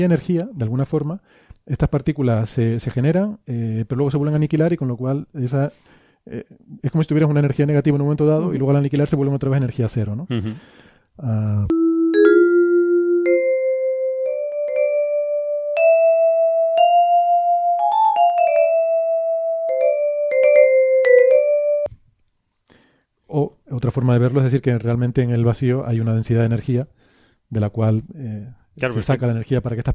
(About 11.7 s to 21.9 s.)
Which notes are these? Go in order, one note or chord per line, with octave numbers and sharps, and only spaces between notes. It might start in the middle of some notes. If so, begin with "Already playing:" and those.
Already playing: E4
G#4
F4
C5
D5
D5
C5
D5
E5
F5
G#5
A5
G#5
F5
F5
E5
D5
E5
C5
D5
C5
D5
C5
B4
C5
D5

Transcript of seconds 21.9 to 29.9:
O otra forma de verlo es decir que realmente en el vacío hay una densidad de energía de la cual eh, Claro, se pero saca la energía para que estas